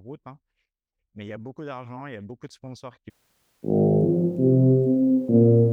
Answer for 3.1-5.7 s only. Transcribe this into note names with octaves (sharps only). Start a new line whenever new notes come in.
G#1
F3
C3
C4
A#2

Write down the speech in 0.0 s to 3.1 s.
route. Hein. Mais il y a beaucoup d'argent, il y a beaucoup de sponsors qui